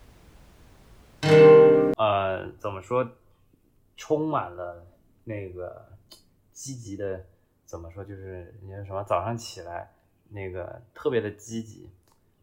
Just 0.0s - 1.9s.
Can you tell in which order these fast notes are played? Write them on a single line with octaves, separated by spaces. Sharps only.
D#3 G3 C3 D4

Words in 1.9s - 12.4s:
呃，怎么说，充满了那个积极的，怎么说，就是你说什么，早上起来那个特别的积极，